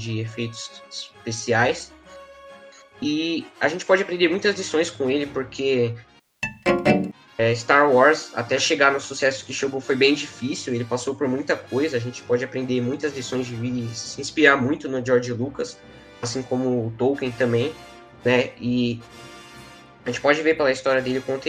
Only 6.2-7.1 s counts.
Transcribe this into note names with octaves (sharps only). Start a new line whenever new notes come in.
A5
F3 C4 C#4
D3 F#3 A3 A#3 D4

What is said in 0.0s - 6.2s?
de efeitos especiais. E a gente pode aprender muitas lições com ele, porque